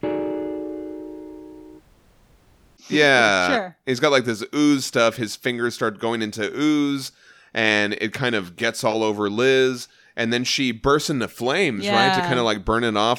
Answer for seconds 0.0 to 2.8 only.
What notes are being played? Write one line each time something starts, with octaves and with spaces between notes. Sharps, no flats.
D#4 F#4 G#4 A4 D5